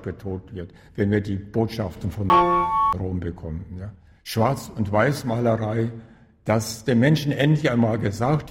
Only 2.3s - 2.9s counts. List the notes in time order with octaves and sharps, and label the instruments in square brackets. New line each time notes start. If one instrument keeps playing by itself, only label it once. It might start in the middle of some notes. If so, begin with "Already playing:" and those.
Already playing: [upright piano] F3 A5 C#6